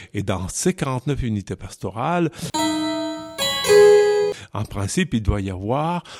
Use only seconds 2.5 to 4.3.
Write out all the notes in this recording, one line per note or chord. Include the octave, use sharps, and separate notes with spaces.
D#4 E5
C#5 G#5 B5
G#4 B4 C5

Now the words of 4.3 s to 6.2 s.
en principe, il doit y avoir